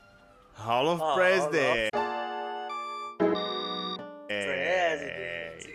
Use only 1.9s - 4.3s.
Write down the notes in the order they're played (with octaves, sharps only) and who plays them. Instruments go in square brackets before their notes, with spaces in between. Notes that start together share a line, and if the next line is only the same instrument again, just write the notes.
[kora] A#3 F4 [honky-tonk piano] G#4 D5 A5 [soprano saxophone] F#5
[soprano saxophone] D6
[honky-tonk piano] F#3 D#4 [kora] G#3 A4 C5 [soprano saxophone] B3 [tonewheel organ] E4 G#4
[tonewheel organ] D6 A#6
[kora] D4